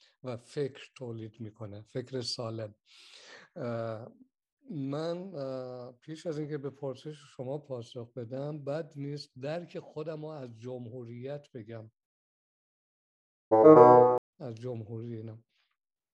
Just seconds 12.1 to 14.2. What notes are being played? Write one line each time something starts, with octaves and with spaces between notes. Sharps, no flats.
A2
D#3
B2